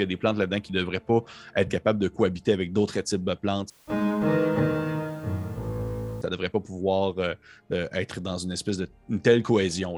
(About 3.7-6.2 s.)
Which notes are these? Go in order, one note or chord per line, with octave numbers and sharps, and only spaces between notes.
G#3 D#4
D#3 E3
D#3
F#2 A2
A1